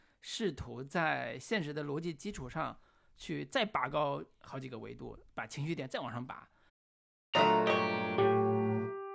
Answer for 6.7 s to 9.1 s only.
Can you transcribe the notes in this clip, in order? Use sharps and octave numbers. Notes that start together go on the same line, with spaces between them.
A#2 F#3 A3 D4 D#5 A#5
G2 G4 D#5 C#6
A2 G4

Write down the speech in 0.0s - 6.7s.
试图在现实的逻辑基础上去再拔高好几个维度，把情绪点再往上拔，